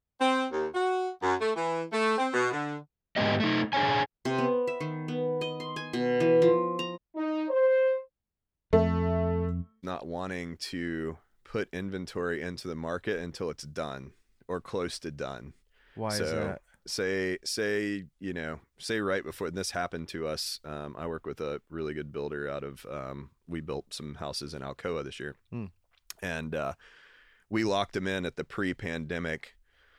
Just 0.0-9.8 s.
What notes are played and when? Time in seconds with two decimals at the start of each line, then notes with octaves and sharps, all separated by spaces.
0.20 C4
0.51 D#2
0.74 F#4
1.23 F#2
1.40 A3
1.56 E3
1.92 A3
2.18 C4
2.34 B2
2.51 D3
3.16 G#2 D3 G#3 B3 G4 D#5
3.40 A3 D#4
3.73 D4 G#4 C5 C#5 G#5
4.25 C3
4.38 B3
4.67 E5
4.80 D#3
5.08 B3
5.41 D#5
5.60 C6
5.76 G#5
5.93 B2
6.20 E3
6.42 F3
6.79 A#5
7.16 D#4
7.49 C5
8.73 F2 A3